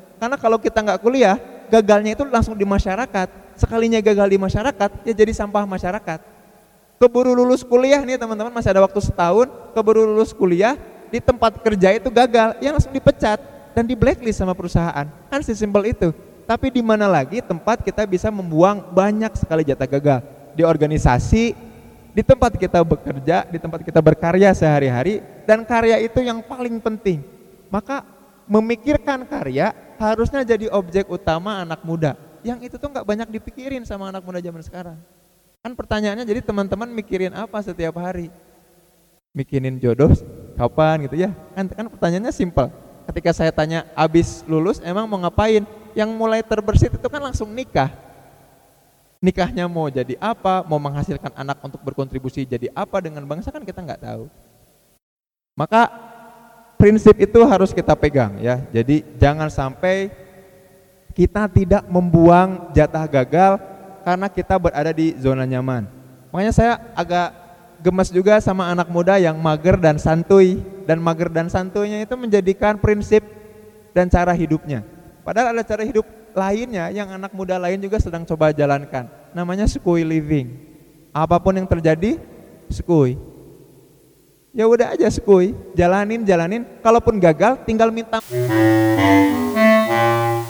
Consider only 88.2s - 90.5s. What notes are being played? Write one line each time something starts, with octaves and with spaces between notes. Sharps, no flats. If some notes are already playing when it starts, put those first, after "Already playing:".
B2
A2
G2
E2
A3
A#2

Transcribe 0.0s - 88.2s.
Karena kalau kita nggak kuliah, gagalnya itu langsung di masyarakat. Sekalinya gagal di masyarakat, ya jadi sampah masyarakat. Keburu lulus kuliah nih teman-teman, masih ada waktu setahun, keburu lulus kuliah, di tempat kerja itu gagal, ya langsung dipecat dan di blacklist sama perusahaan. Kan sesimpel itu. Tapi di mana lagi tempat kita bisa membuang banyak sekali jatah gagal di organisasi, di tempat kita bekerja, di tempat kita berkarya sehari-hari dan karya itu yang paling penting. Maka memikirkan karya harusnya jadi objek utama anak muda. Yang itu tuh nggak banyak dipikirin sama anak muda zaman sekarang. Kan pertanyaannya jadi teman-teman mikirin apa setiap hari? Mikirin jodoh kapan gitu ya? Kan, kan pertanyaannya simpel ketika saya tanya abis lulus emang mau ngapain yang mulai terbersit itu kan langsung nikah. Nikahnya mau jadi apa mau menghasilkan anak untuk berkontribusi jadi apa dengan bangsa kan kita nggak tahu. Maka prinsip itu harus kita pegang ya. Jadi jangan sampai kita tidak membuang jatah gagal karena kita berada di zona nyaman. Makanya saya agak gemes juga sama anak muda yang mager dan santuy. Dan mager dan santuйnya itu menjadikan prinsip dan cara hidupnya. Padahal ada cara hidup lainnya yang anak muda lain juga sedang coba jalankan. Namanya skui living. Apa pun yang terjadi, skui. Ya udah aja skui, jalanin jalanin. Kalaupun gagal, tinggal minta